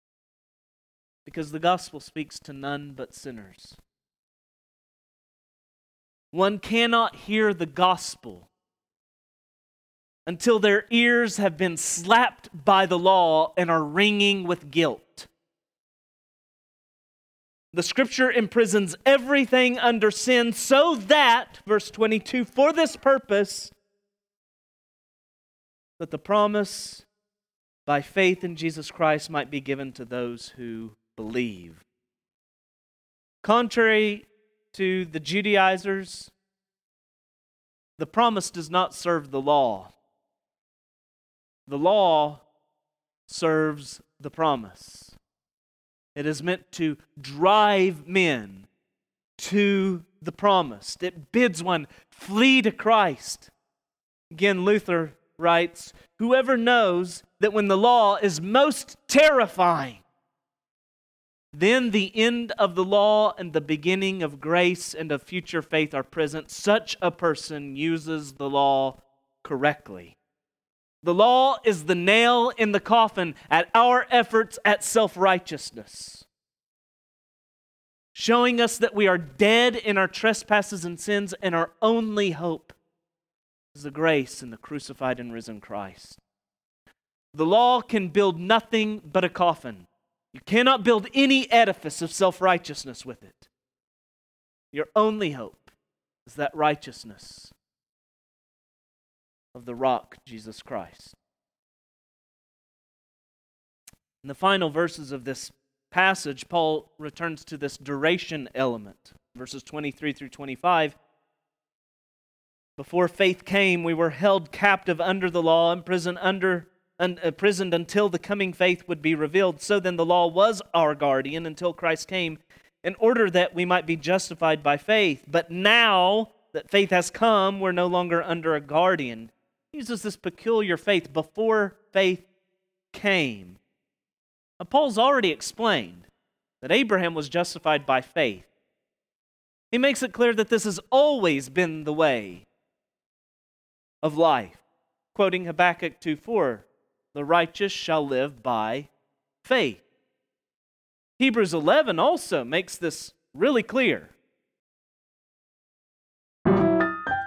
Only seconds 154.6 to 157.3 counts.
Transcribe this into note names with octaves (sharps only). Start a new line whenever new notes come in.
A#1 A#2 F#3 G3
F#3 E4
D#6 F6 A6
G5 G6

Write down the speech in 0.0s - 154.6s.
Because the gospel speaks to none but sinners. One cannot hear the gospel until their ears have been slapped by the law and are ringing with guilt. The scripture imprisons everything under sin so that, verse 22, for this purpose, that the promise by faith in Jesus Christ might be given to those who believe. Contrary to the Judaizers, the promise does not serve the law. The law serves the promise. It is meant to drive men to the promised. It bids one flee to Christ. Again, Luther writes Whoever knows that when the law is most terrifying, then the end of the law and the beginning of grace and of future faith are present, such a person uses the law correctly. The law is the nail in the coffin at our efforts at self righteousness, showing us that we are dead in our trespasses and sins, and our only hope is the grace in the crucified and risen Christ. The law can build nothing but a coffin. You cannot build any edifice of self righteousness with it. Your only hope is that righteousness of the rock, Jesus Christ. In the final verses of this passage, Paul returns to this duration element, verses 23 through 25. Before faith came, we were held captive under the law, imprisoned under imprisoned uh, until the coming faith would be revealed. So then the law was our guardian until Christ came, in order that we might be justified by faith. But now that faith has come, we're no longer under a guardian uses this peculiar faith before faith came. Now, Paul's already explained that Abraham was justified by faith. He makes it clear that this has always been the way of life. Quoting Habakkuk 2 4, the righteous shall live by faith. Hebrews 11 also makes this really clear